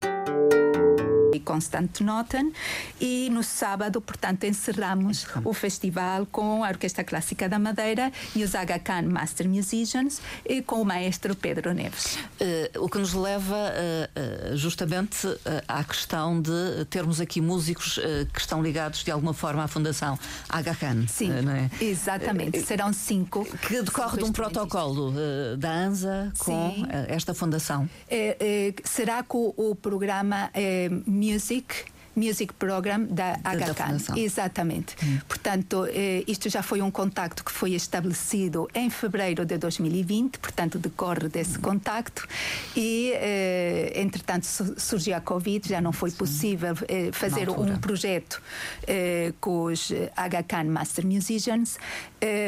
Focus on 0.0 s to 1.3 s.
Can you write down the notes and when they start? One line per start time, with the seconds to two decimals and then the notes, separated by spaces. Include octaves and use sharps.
0.02 F#3 G4
0.26 D3
0.51 B3 A#4
0.74 F2
0.98 A2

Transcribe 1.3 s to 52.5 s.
e Constant Noten. E no sábado, portanto, encerramos o festival com a Orquestra Clássica da Madeira e os Aga Khan Master Musicians e com o maestro Pedro Neves. Uh, o que nos leva uh, justamente à questão de termos aqui músicos que estão ligados de alguma forma à Fundação Aga Khan. Sim, é? exatamente. Serão cinco. Que decorre de um protocolo da ANSA com Sim. esta fundação. É, é, será com o programa Music Music Program da HK. Exatamente. Hum. Portanto, eh, isto já foi um contacto que foi estabelecido em fevereiro de 2020, portanto, decorre desse hum. contacto e, eh, entretanto, surgiu a Covid, já não foi Sim. possível eh, fazer um projeto com os HK Master Musicians